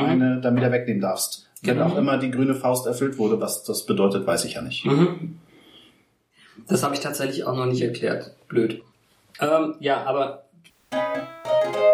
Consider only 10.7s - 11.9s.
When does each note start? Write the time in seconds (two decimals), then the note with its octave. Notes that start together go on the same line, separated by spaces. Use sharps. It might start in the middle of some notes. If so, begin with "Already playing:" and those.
10.92 C#4 D#4 B4
11.15 E4
11.45 A#4 D5 D#5
11.61 F4 G#4
11.73 G#3 C5 D#5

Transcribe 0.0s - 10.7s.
eine dann wieder wegnehmen darfst. Wenn Genau. auch immer die grüne Faust erfüllt wurde, was das bedeutet, weiß ich ja nicht. Mhm. Das habe ich tatsächlich auch noch nicht erklärt. Blöd. Ähm, ja, aber